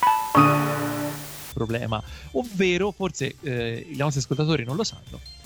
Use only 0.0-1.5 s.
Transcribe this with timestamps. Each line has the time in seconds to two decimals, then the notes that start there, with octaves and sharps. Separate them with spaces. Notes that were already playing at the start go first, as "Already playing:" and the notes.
0.03 A5 B5
0.35 A#1 D3 C#6 D#6 D#7